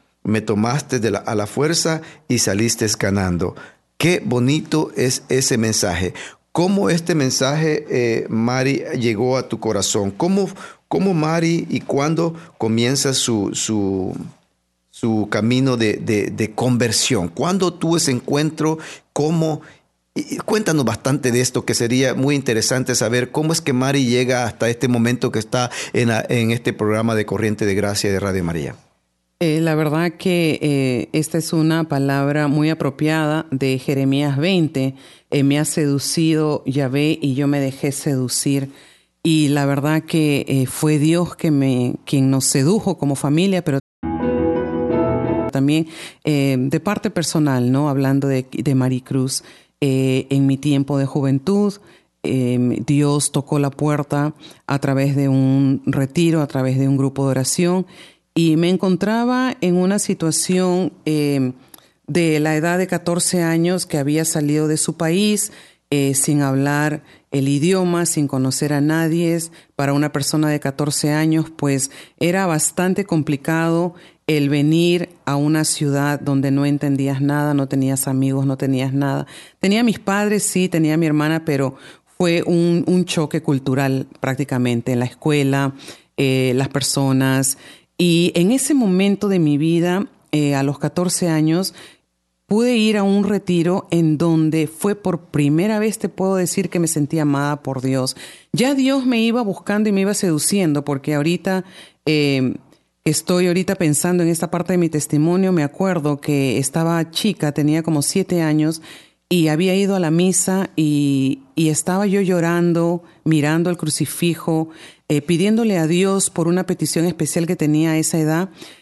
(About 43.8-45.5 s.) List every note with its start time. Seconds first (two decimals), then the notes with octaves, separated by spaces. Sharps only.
44.03 E2
44.20 E3 B3 F#4 B4
44.37 E2
44.54 E3 B3 F#4 B4
44.73 E2
44.89 B2 B3 E4 A4
45.07 E2
45.24 B2 B3 E4 A4